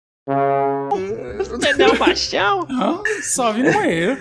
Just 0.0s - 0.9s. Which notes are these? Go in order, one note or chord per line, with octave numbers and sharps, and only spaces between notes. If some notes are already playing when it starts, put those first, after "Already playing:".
C#3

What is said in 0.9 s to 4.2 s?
Você não é um? Não, só vi no banheiro.